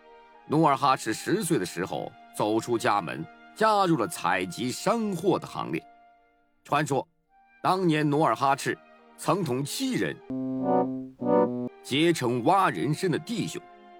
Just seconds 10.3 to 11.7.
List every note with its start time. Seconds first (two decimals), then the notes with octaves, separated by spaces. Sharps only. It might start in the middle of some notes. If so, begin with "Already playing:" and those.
Already playing: C3
10.59 F#3 B3 D4
11.21 B2 F#3 B3 D4
11.34 A#2
11.46 B2